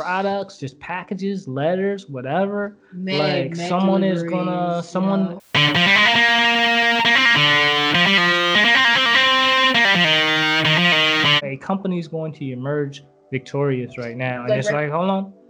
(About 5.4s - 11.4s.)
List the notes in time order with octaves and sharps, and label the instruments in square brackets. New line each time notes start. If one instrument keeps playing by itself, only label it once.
[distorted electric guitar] D3
F3
G3
G#3
A#3
A#3
A#3
C4
A#3
D3
F3
G3
F3
G#3
A#3
C4
A#3
C4
A#3
C4
A#3
G3
F3
D#3
D#3
F3
D#3
D3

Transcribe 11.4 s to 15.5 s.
a company is going to emerge victorious right now and Like it's right- like hold on